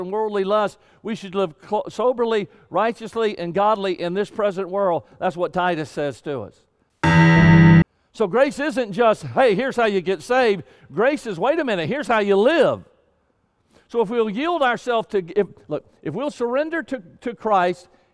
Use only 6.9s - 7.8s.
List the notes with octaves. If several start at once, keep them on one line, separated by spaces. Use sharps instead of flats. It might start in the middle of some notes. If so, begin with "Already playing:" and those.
E2
G1 G2 E3